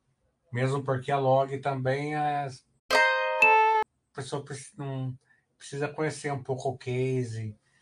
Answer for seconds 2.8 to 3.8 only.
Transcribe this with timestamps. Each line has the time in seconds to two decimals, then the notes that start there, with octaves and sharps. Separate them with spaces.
2.91 C5 D#5 A#5
3.42 A4 E7